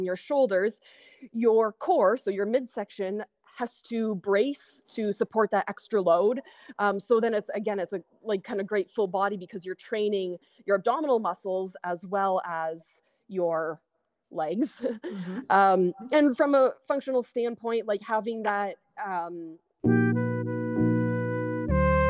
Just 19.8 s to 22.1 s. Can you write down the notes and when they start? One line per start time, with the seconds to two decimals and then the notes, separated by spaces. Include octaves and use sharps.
19.84 A#2 F3 A#3 D#4 F#4 G4
20.14 B4
20.45 B4
20.76 A#2 F3 A#3 D#4 F#4
21.68 D2 D3 F#3 C5 D5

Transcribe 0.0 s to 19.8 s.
your shoulders, your core, so your midsection has to brace to support that extra load. Um, so then it's again, it's a like kind of great full body because you're training your abdominal muscles as well as your legs. Mm-hmm. um, and from a functional standpoint, like having that um,